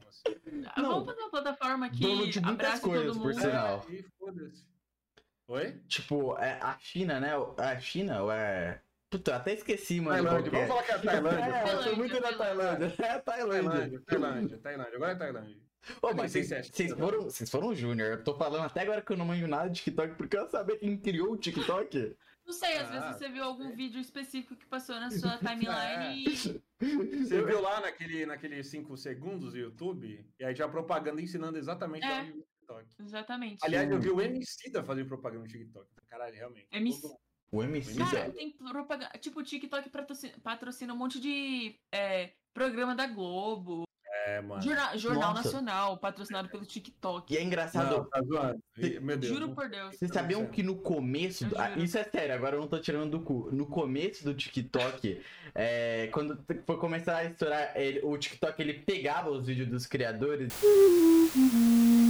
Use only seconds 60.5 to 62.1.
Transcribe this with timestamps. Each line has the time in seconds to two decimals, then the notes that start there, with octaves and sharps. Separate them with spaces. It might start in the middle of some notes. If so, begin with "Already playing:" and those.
60.63 G#4
60.75 G4
60.88 F4
61.00 E4
61.35 C4
61.51 A#3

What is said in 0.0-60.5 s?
Assim. Ah, Não. Vamos fazer uma plataforma que Dono de muitas abrace coisas, todo por sinal. É, e foda-se. Oi? Tipo, é a China, né? A China ou é. Puta, eu até esqueci, mano. Tailândia, que vamos falar que é a Tailândia. É, eu sou muito da Tailândia. É a Tailândia. Tailândia, Tailândia, Tailândia, agora é Tailândia. Ô, mas vocês é foram, vocês foram júnior. Eu tô falando até agora que eu não manjo nada de TikTok porque eu sabia quem criou o TikTok. Não sei, às Ah, vezes você viu algum sei. vídeo específico que passou na sua timeline e. Você viu lá naquele, naquele 5 segundos do YouTube? E aí tinha propaganda ensinando exatamente É. TikTok. Exatamente. Aliás, eu vi o MC da fazer propaganda no TikTok. Caralho, realmente. MC. Todo- O MC Cara, é. tem propaganda. Tipo, o TikTok patrocina, patrocina um monte de é, programa da Globo, É, mano. Jornal, Jornal. Nacional, patrocinado pelo TikTok. E é engraçado. Não, tá zoando. Cê- Meu Deus. Juro por Deus. Vocês sabiam que no começo. Do- ah, isso é sério, agora eu não tô tirando do cu. No começo do TikTok, é, quando foi começar a estourar, ele- o TikTok ele pegava os vídeos dos criadores